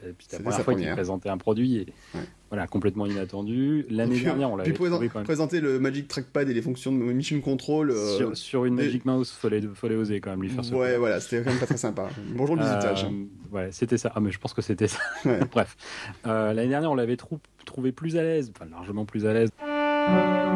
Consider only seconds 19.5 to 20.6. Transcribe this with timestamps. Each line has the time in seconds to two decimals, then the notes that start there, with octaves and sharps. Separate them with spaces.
19.63 D4
20.09 F#3